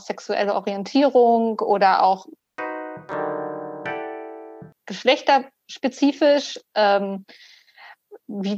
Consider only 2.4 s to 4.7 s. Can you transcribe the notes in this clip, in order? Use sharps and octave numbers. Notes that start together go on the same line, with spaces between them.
D#4 F#4 B4 C5
D3 D#3 F#3 G3
E4 G4 A4 D5 F#5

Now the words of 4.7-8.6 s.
geschlechterspezifisch. Wie